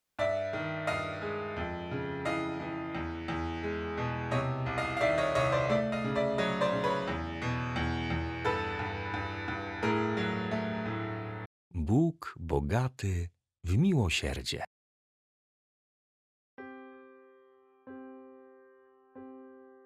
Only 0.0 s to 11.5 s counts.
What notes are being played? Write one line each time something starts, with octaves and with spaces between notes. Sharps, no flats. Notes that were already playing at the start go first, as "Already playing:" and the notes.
G2 D5 E5
D#3
G2 D#5 F5
G#3
F2
C#3
E3 D#5 F5
E3
E2
E2
G#3
B2
C3 C#5 D#5
C2
D#5 F5
F5
D#3 D5 E5
C#5 D#5
C2 C#5 D#5
C5 D5
A3 D5 E5
D#5 F5
C#3
D5 E5
F#3 C#5 D#5
C5 D5
C#3
B4 C#5
E2
B2
E2
E2
G2 A4 B4
G2
G2
G2
A2 G#4 A#4
F#3
A3
A2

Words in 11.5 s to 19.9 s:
Bóg bogaty w miłosierdzie.